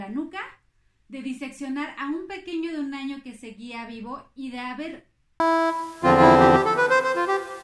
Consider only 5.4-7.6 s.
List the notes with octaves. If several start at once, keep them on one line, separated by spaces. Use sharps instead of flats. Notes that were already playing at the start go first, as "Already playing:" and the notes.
Already playing: E4
E2 D3 F3 C4 F4
F4
E4
G4
G4
A4
B4
C5
C5
F4
G4